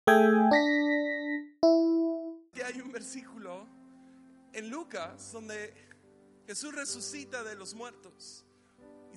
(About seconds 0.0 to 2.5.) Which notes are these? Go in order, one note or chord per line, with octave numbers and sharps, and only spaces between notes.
A3 G#4 E5 G5 G#5
D4 A#6 B6
E4